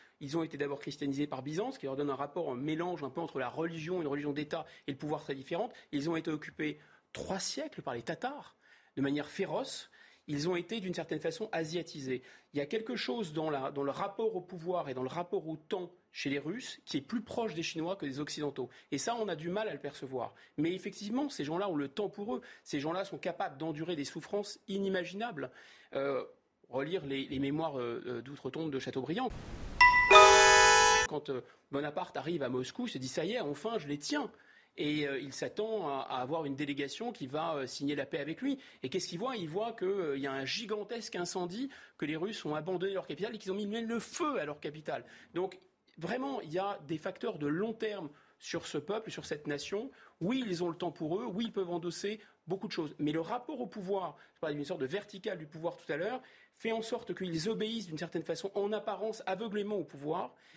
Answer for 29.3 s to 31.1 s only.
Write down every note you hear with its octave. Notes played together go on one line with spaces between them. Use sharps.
B5 B6
G4 A4 B4 D#5 G#5 D#6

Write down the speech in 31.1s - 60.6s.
Quand Bonaparte arrive à Moscou, il se dit ça y est, enfin, je les tiens et il s'attend à, avoir une délégation qui va signer la paix avec lui. Et qu'est-ce qu'il voit? Il voit qu'il y a un gigantesque incendie, que les Russes ont abandonné leur capitale et qu'ils ont mis le feu à leur capitale. Donc vraiment, il y a des facteurs de long terme sur ce peuple, sur cette nation. Oui, ils ont le temps pour eux, oui, ils peuvent endosser beaucoup de choses. Mais le rapport au pouvoir, je parlais d'une sorte de verticale du pouvoir tout à l'heure, fait en sorte qu'ils obéissent d'une certaine façon, en apparence, aveuglément au pouvoir.